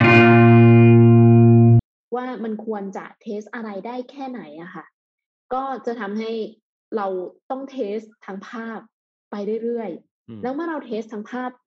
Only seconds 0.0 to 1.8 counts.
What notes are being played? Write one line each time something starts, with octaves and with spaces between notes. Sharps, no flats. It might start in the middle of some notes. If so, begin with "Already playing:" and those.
A#2 F4